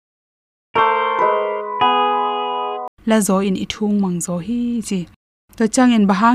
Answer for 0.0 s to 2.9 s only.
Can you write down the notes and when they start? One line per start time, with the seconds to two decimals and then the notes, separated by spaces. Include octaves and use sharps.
0.75 A3 A#4 C5 D6
1.19 G#3 B4
1.81 B3 G#4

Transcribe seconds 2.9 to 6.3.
la zo in ithung mang zo hi chi. To changin